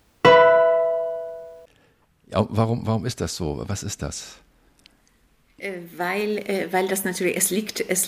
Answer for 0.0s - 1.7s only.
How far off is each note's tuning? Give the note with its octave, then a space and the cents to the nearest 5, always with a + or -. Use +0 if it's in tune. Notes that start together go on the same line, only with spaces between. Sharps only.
B4 +0 E5 +0 B5 +25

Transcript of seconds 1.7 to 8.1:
ja. Warum, warum ist das so? Was ist das? Äh, weil, äh, weil das natürlich, es liegt, es